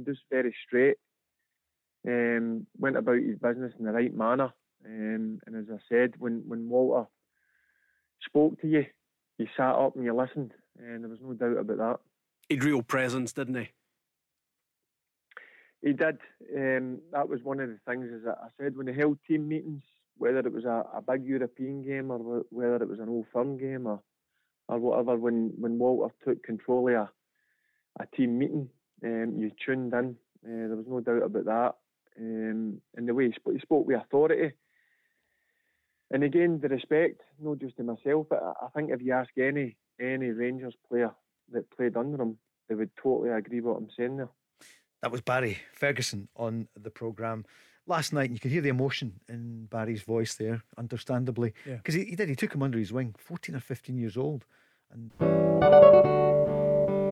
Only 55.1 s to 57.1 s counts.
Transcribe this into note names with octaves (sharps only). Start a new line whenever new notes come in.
G2 E3 G3 C#4
D2 D3 G3 D5 F#5
D5 F#5
C#5 E5
F#4
D2 D3 G3 F#4
D2 D3 G3
D3 G3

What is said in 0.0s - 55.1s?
Just very straight, um, went about his business in the right manner, um, and as I said, when when Walter spoke to you, you sat up and you listened, and there was no doubt about that. He'd real presence, didn't he? He did. Um, that was one of the things, as I said, when they held team meetings, whether it was a, a big European game or whether it was an old firm game or or whatever, when, when Walter took control of a, a team meeting, um, you tuned in. Uh, there was no doubt about that. Um, and the way he, sp- he spoke with authority. And again, the respect, not just to myself, but I think if you ask any any Rangers player that played under him, they would totally agree what I'm saying there. That was Barry Ferguson on the programme last night. And you could hear the emotion in Barry's voice there, understandably. Because yeah. he, he, did, he took him under his wing, 14 or 15 years old, and